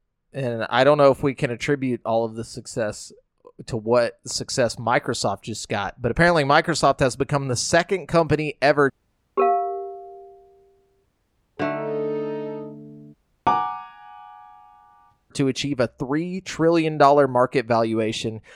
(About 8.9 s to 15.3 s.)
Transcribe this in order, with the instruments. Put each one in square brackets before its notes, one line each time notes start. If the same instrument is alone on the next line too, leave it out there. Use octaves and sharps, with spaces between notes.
[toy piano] G4 A#4 F5
[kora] D3 A3 [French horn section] D#4 A4
[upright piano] F#5 G#5 A#5 D6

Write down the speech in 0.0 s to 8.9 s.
and I don't know if we can attribute all of the success to what success Microsoft just got, but apparently Microsoft has become the second company ever